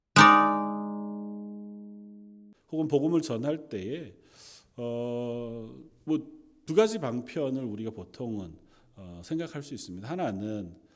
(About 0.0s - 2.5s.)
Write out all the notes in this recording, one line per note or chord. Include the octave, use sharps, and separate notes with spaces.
G#3 D#4 D5